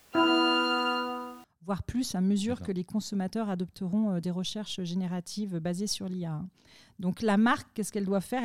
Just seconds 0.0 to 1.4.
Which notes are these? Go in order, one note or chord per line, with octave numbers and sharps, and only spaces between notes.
B3 E4 F6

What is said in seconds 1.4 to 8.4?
voire plus à mesure que les consommateurs adopteront euh, des recherches génératives basées sur l'IA. Donc la marque, qu'est-ce qu'elle doit faire?